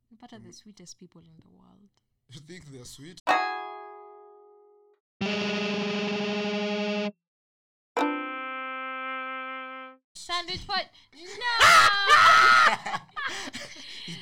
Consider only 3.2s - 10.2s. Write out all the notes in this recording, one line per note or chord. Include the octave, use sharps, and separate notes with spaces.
E4 F#4 G#4
G3 G#3
C4 D4 F4 B4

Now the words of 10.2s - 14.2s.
Sandwich pot. No! you